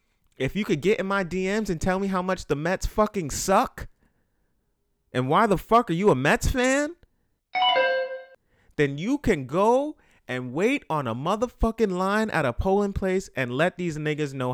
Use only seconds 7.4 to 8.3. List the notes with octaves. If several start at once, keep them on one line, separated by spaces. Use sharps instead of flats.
F#5
B5
F5
C5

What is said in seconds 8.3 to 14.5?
Then you can go and wait on a motherfucking line at a polling place and let these niggas know